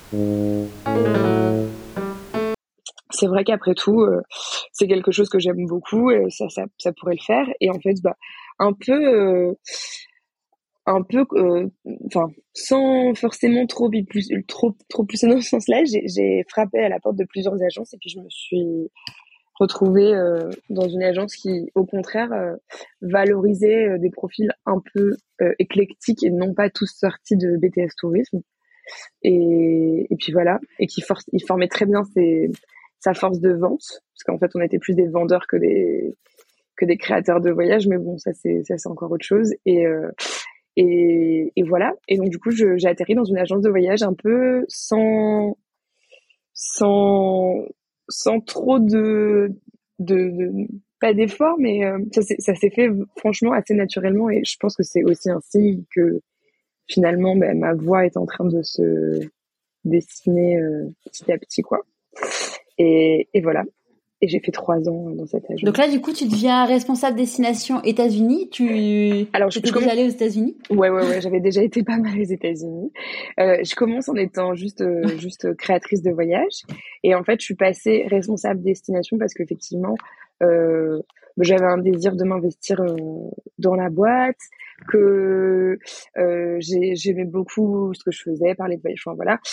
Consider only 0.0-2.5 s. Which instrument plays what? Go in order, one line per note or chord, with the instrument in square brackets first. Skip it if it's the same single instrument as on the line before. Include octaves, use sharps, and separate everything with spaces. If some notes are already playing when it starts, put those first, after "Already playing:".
[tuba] G#2
[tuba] A2 [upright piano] C#4
[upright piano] A#3
G#3
G3
F#3
G3
A3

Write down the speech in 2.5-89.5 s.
C'est vrai qu'après tout euh, c'est quelque chose que j'aime beaucoup et ça, ça ça pourrait le faire. Et en fait bah un peu euh, un peu enfin sans forcément trop trop trop pousser dans ce sens-là j'ai frappé à la porte de plusieurs agences et puis je me suis retrouver euh, dans une agence qui, au contraire, euh, valorisait euh, des profils un peu éclectiques et non pas tous sortis de BTS Tourisme. Et, et puis voilà, et qui force, il formait très bien sa force de vente, parce qu'en fait, on était plus des vendeurs que des que des créateurs de voyages, mais bon, ça c'est c'est encore autre chose. Et et, voilà. Et donc du coup, j'ai atterri dans une agence de voyage un peu sans sans sans trop de, de, pas d'effort, mais euh, ça s'est fait franchement assez naturellement et je pense que c'est aussi un signe que finalement ben, ma voix est en train de se dessiner euh, petit à petit quoi. Et voilà et j'ai fait trois ans dans cette agence. Donc là, du coup, tu deviens responsable destination États-Unis. Tu alors je suis déjà allée aux États-Unis? Ouais, ouais, ouais. J'avais déjà été pas mal aux États-Unis. Euh, je commence en étant juste euh, juste créatrice de voyage et en fait, je suis passée responsable destination parce qu'effectivement, euh, j'avais un désir de m'investir euh, dans la boîte, que euh, j'aimais beaucoup ce que je faisais, parler de voyage, enfin, voilà.